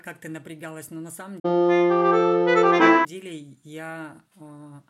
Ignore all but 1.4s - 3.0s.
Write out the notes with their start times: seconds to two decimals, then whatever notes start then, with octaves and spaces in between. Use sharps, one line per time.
1.45 F3
1.67 F4
1.90 G4
2.02 G4
2.12 A4
2.47 B4
2.55 A4
2.63 G4
2.72 F4
2.80 E3 A3 C4 E4